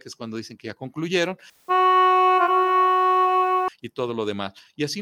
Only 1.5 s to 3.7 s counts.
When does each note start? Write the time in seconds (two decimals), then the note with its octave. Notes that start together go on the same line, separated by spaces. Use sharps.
1.70 F#4
2.39 F4
2.48 F#4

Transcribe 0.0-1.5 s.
que es cuando dicen que ya concluyeron,